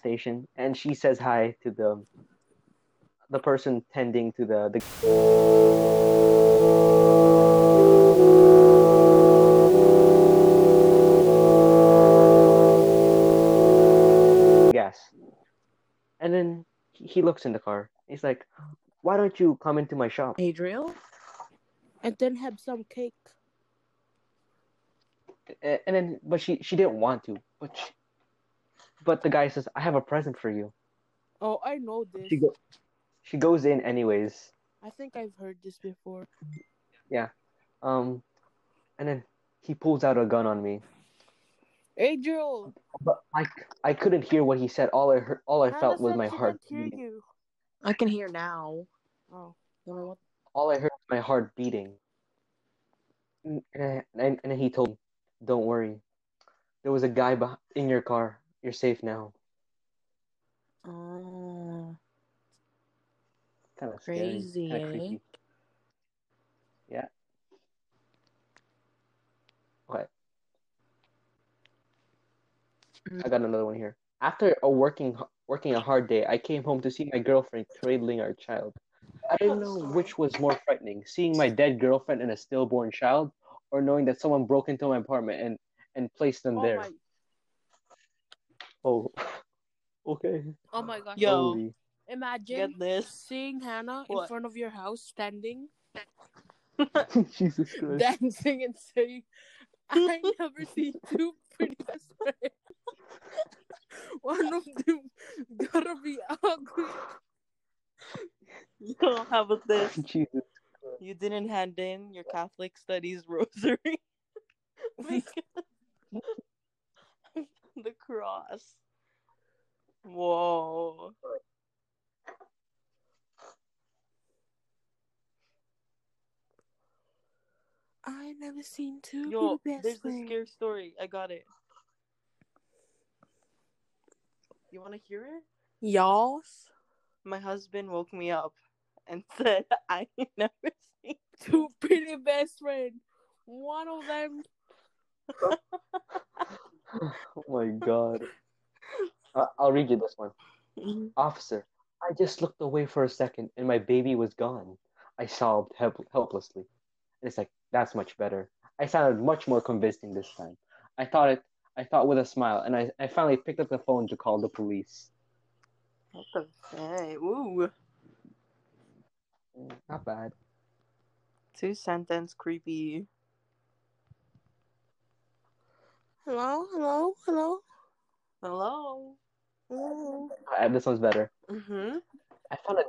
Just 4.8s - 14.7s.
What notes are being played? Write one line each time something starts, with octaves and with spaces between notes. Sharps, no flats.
A2 E3 A4
A4
A2 E3
G4
A2 E3 F#4
F#4
G2 E3
A2 E3
G4
A2 E3
F#4
A2 E3